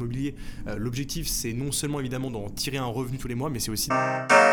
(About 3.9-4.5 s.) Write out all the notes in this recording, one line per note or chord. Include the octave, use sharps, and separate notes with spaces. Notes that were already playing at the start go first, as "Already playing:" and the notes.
Already playing: C3 D#3 G3
C#3 F#3 A#3 D#4